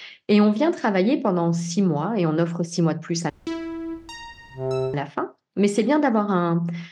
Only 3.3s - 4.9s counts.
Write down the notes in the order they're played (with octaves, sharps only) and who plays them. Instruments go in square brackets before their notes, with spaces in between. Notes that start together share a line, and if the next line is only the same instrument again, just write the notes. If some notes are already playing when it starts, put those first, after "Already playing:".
[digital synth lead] E4
A#5
[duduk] C3
[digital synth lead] E6